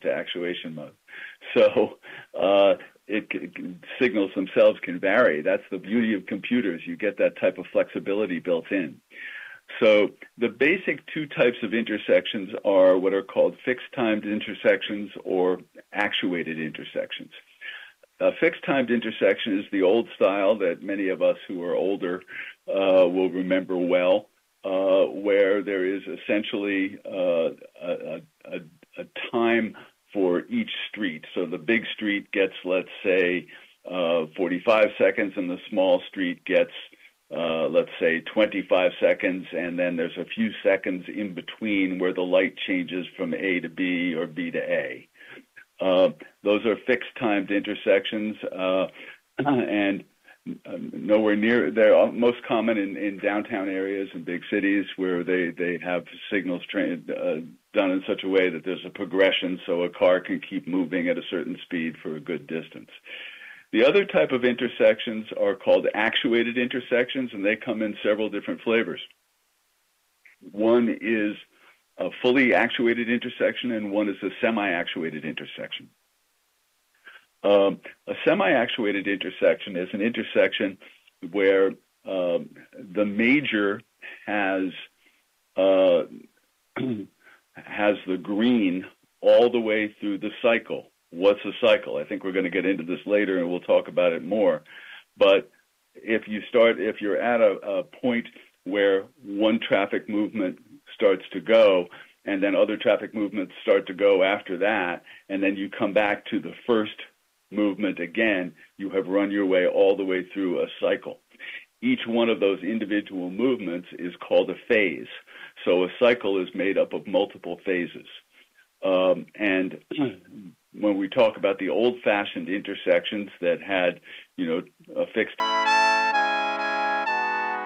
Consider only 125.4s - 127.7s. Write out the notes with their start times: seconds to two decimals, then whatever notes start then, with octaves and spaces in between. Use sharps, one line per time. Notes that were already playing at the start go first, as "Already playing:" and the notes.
Already playing: A3 C#4 E4 B5
125.64 A5
126.11 G#3 C#4 E4 G#5
126.58 G#5
127.05 G#3 B3 D#4 F#4 A5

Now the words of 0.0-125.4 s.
to actuation mode. So uh, it, signals themselves can vary. That's the beauty of computers. You get that type of flexibility built in. So the basic two types of intersections are what are called fixed timed intersections or actuated intersections. A fixed timed intersection is the old style that many of us who are older uh, will remember well, uh, where there is essentially uh, a, a, a, time for each street. So the big street gets, let's say, uh, 45 seconds, and the small street gets, uh, let's say, 25 seconds, and then there's a few seconds in between where the light changes from A to B or B to A. Uh, those are fixed timed intersections, uh, and nowhere near. They're most common in, in downtown areas and big cities where they they have signals trained uh, done in such a way that there's a progression, so a car can keep moving at a certain speed for a good distance. The other type of intersections are called actuated intersections, and they come in several different flavors. One is a fully actuated intersection, and one is a semi-actuated intersection. Um, a semi-actuated intersection is an intersection where um, the major has uh, has the green all the way through the cycle. What's a cycle? I think we're going to get into this later, and we'll talk about it more. But if you start, if you're at a, a point where one traffic movement starts to go, and then other traffic movements start to go after that, and then you come back to the first movement again, you have run your way all the way through a cycle. Each one of those individual movements is called a phase. So a cycle is made up of multiple phases. Um, and when we talk about the old-fashioned intersections that had, you know, a fixed